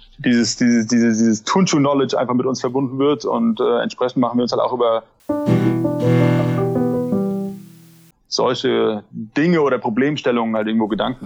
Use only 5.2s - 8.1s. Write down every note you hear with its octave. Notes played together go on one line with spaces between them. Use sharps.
D4
B2 E3 G3
E3
D4
B2 E3 B4
D4
D5
G4
B3
B4
G3